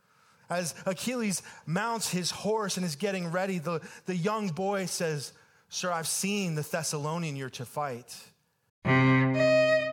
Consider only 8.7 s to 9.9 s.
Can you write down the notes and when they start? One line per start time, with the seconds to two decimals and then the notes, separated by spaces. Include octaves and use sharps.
8.85 C3
9.34 D#5